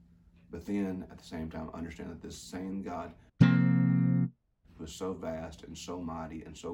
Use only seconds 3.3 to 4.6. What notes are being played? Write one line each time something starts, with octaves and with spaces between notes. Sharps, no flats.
C3 F3 A#3 C4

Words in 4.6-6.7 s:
is so vast and so mighty and so